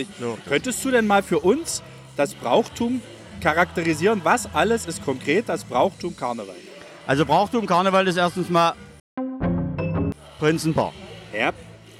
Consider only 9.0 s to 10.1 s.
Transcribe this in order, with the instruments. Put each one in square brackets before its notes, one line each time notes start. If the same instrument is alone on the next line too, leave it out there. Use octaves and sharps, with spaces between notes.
[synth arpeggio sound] C4
G1 F2 A2 F3 C4 C#5
D3
G2 E3 C5 E7
E2 G2 C3 E3 G#3 C#4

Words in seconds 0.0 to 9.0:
nicht. So. Könntest du denn mal für uns das Brauchtum charakterisieren? Was alles ist konkret das Brauchtum Karneval? Also Brauchtum Karneval ist erstens mal